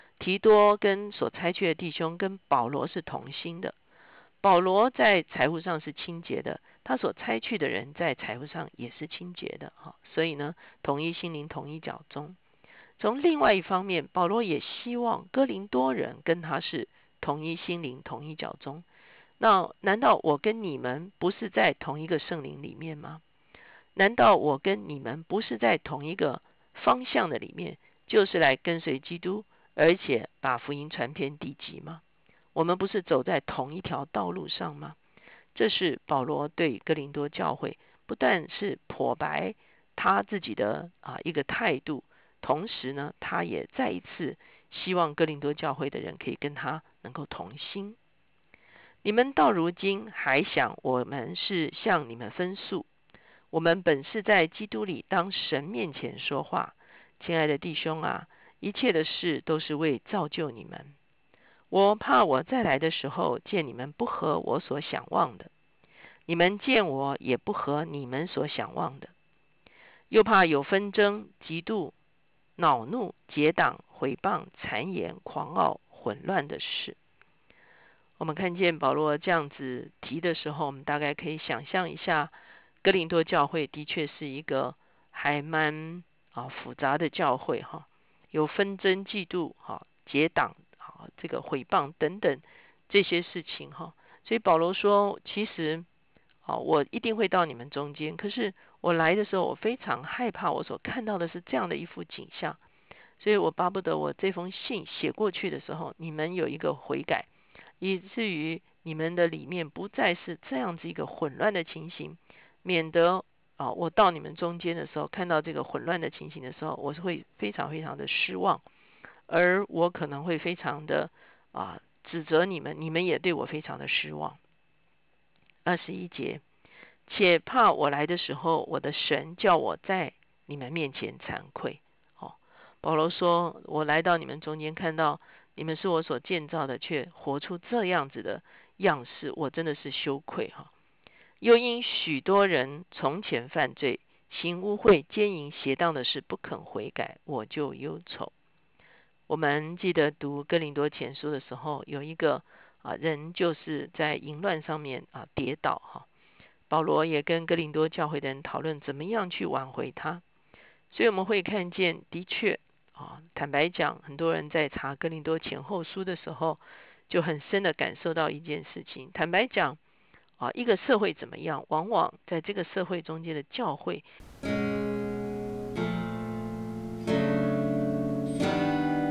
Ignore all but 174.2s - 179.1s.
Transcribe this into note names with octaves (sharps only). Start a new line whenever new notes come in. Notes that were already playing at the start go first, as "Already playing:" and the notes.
B2 G#3 C#4
A#2 F3 A3
C#3 F#3 A3 D4
D#3 G3 B3 D4